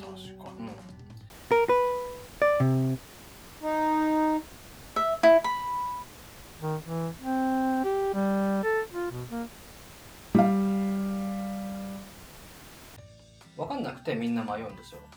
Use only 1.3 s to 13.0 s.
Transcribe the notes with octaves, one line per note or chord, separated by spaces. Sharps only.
A#4
B4
D5
C3
D#4
E5
E4
B5
D#3
E3
C4
G4
G3
A4
F4
B2
A#3
G3 F5